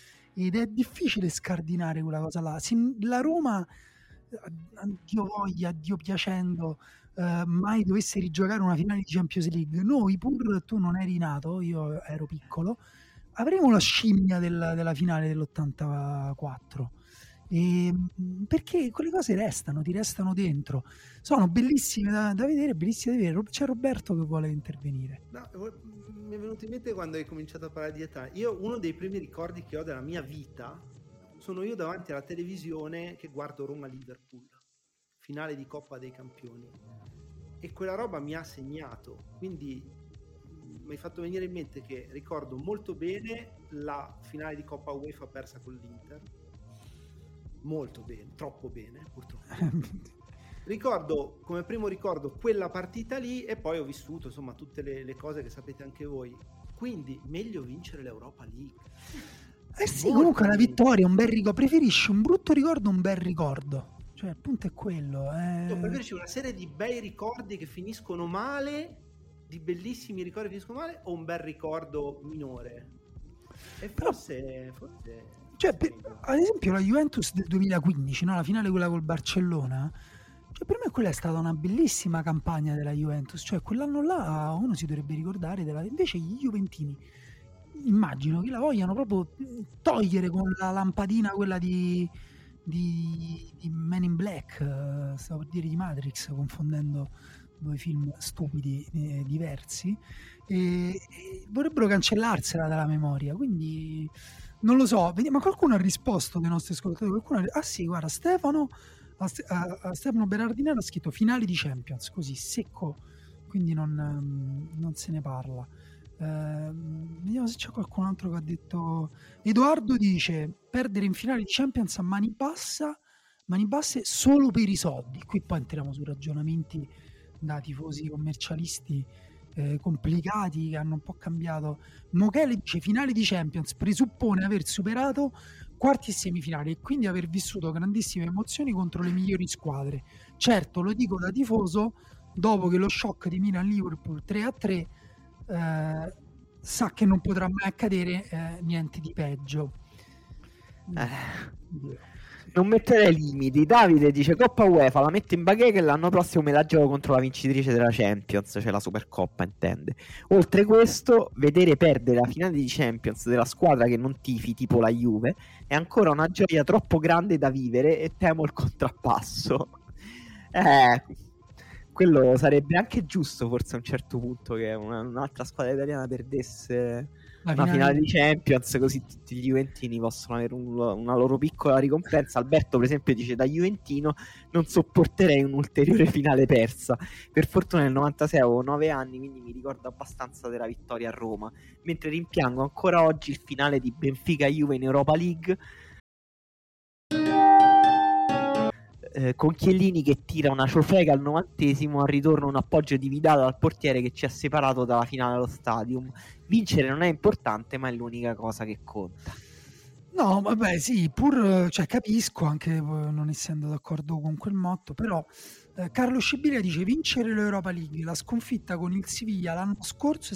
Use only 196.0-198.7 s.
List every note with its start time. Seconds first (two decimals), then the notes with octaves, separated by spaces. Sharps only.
197.11 D#4
197.26 G4
197.60 G5
197.84 A5
198.29 C#4
198.55 A3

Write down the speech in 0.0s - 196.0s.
Ed è difficile scardinare quella cosa là. la Roma Dio voglia, Dio piacendo, eh, mai dovesse rigiocare una finale di Champions League, noi pur tu non eri nato, io ero piccolo, avremo la scimmia del, della finale dell'84. E, perché quelle cose restano, ti restano dentro, sono bellissime da, da vedere, bellissime da vedere. C'è Roberto che vuole intervenire. No, mi è venuto in mente quando hai cominciato a parlare di età. Io uno dei primi ricordi che ho della mia vita sono io davanti alla televisione che guardo Roma-Liverpool, finale di Coppa dei Campioni. E quella roba mi ha segnato, quindi mm, mi hai fatto venire in mente che ricordo molto bene la finale di Coppa UEFA persa con l'Inter. Molto bene, troppo bene, purtroppo. ricordo come primo ricordo quella partita lì e poi ho vissuto insomma tutte le, le cose che sapete anche voi. Quindi meglio vincere l'Europa League. Eh sì, comunque una vittoria, un bel ricordo. Preferisci un brutto ricordo o un bel ricordo? Cioè, il punto è quello. Eh... No, preferisci una serie di bei ricordi che finiscono male, di bellissimi ricordi che finiscono male, o un bel ricordo minore? E forse... Però, forse cioè, per, ad esempio la Juventus del 2015, no? la finale quella col Barcellona, cioè per me quella è stata una bellissima campagna della Juventus, cioè quell'anno là uno si dovrebbe ricordare della... invece gli Juventini immagino che la vogliano proprio togliere con la lampadina quella di, di, di Man in Black, uh, stavo per dire di Matrix, confondendo due film stupidi eh, diversi, e, e, vorrebbero cancellarsela dalla memoria, quindi non lo so, ma qualcuno ha risposto dei nostri ascoltatori, qualcuno ha, ah sì, guarda, Stefano, a, a, a Stefano Berardinello ha scritto finali di Champions, così secco, quindi non, non se ne parla. Eh, vediamo se c'è qualcun altro che ha detto. Edoardo dice: perdere in finale di Champions a mani, bassa, mani basse solo per i soldi. Qui poi entriamo su ragionamenti da tifosi commercialisti eh, complicati che hanno un po' cambiato. Mochele dice: finale di Champions presuppone aver superato quarti e semifinali e quindi aver vissuto grandissime emozioni contro le migliori squadre. Certo, lo dico da tifoso, dopo che lo shock di Milan-Liverpool 3 a 3 eh, sa che non potrà mai accadere eh, niente di peggio. Eh. Non metterei limiti. Davide dice Coppa UEFA la mette in bacheca e l'anno prossimo me la gioco contro la vincitrice della Champions, cioè la Supercoppa, intende. Oltre questo, vedere perdere la finale di Champions della squadra che non tifi, tipo la Juve, è ancora una gioia troppo grande da vivere e temo il contrappasso. Eh, quello sarebbe anche giusto forse a un certo punto che una, un'altra squadra italiana perdesse la una finale di Champions così tutti gli Juventini possono avere un, una loro piccola ricompensa Alberto per esempio dice da Juventino non sopporterei un'ulteriore finale persa per fortuna nel 96 avevo 9 anni quindi mi ricordo abbastanza della vittoria a Roma mentre rimpiango ancora oggi il finale di Benfica-Juve in Europa League